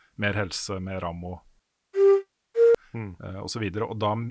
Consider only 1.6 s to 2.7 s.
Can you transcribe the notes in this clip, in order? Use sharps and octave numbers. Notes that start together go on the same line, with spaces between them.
G4
A#4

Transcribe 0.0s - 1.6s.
Mer helse, mer ammo